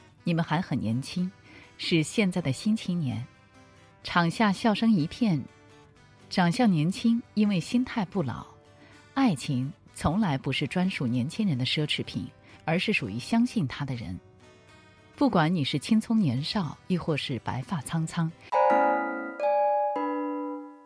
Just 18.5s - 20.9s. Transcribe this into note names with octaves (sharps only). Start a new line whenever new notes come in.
C5 D5 F#5 G#5 A#5 B5
A3 B3 C#4 E4 F6 B6
D5 G#5
D4 B4 B5